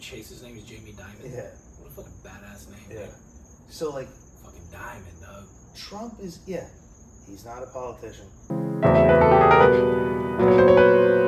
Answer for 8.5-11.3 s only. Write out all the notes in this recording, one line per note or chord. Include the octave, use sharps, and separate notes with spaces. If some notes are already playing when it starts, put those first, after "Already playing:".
Already playing: C#3 E3 G#3 C4
E2 C#3 F#3 A3 C4 E5
E5
B4
A4
G4
G#4
A#4
B2 G3 B3 B4
A#2 F#3 B3
C#5
C5
C#5
B4